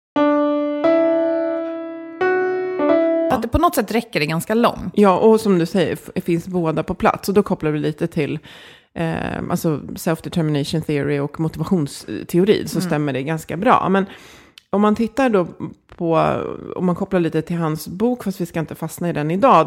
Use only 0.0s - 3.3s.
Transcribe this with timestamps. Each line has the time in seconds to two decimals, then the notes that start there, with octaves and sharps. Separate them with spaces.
0.16 D4
0.84 E4
2.21 F#4
2.79 D4
2.89 E4